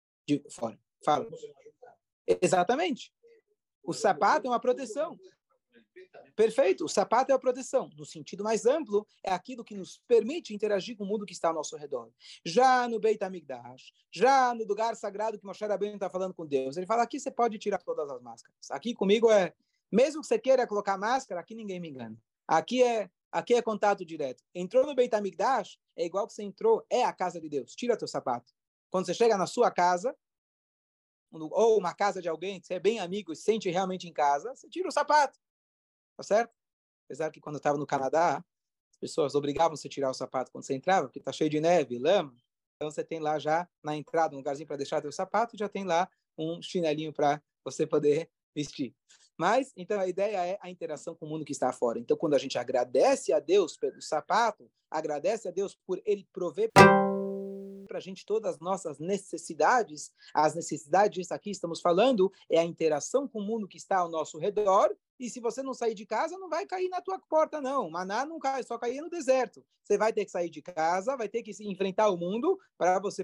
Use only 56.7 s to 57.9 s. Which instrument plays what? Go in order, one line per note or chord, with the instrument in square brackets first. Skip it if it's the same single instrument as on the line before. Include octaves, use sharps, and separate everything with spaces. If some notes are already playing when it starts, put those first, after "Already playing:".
[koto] G3 G4 C5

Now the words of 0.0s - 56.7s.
de fora. Fala. Exatamente. O sapato é uma proteção. Perfeito. O sapato é a proteção. No sentido mais amplo, é aquilo que nos permite interagir com o mundo que está ao nosso redor. Já no Beit HaMikdash, já no lugar sagrado que Moshe Rabbeinu está falando com Deus, ele fala, aqui você pode tirar todas as máscaras. Aqui comigo é, mesmo que você queira colocar máscara, aqui ninguém me engana. Aqui é aqui é contato direto. Entrou no Beit HaMikdash, é igual que você entrou, é a casa de Deus. Tira teu sapato. Quando você chega na sua casa, ou uma casa de alguém que você é bem amigo e se sente realmente em casa, você tira o sapato. Tá certo? Apesar que quando eu estava no Canadá, as pessoas obrigavam você a tirar o sapato quando você entrava, porque está cheio de neve, lama. Então você tem lá já na entrada um lugarzinho para deixar teu sapato, já tem lá um chinelinho para você poder vestir. Mas, então, a ideia é a interação com o mundo que está fora. Então, quando a gente agradece a Deus pelo sapato, agradece a Deus por Ele prover